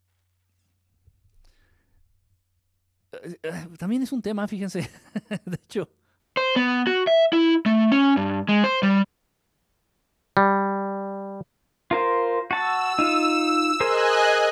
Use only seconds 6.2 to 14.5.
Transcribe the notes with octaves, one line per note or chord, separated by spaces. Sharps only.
C5
B3
F#4
E5
E4
A3
C#4
G2
G#3
C5
G3
G3
F4 A#4 C5
F#4 A5 E6
D#4 F4
G#4 A#4 C5 D#5 G#5 F#6